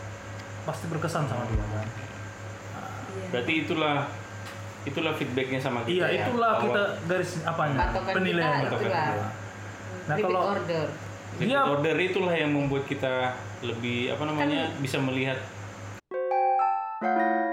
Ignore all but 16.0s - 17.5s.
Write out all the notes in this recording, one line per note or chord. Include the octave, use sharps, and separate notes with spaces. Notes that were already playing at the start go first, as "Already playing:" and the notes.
F#4 C5
G5 G#5
A5 E6
A3 F4 C#5 F5 F#5 G6
E4 C#5 F5 A#6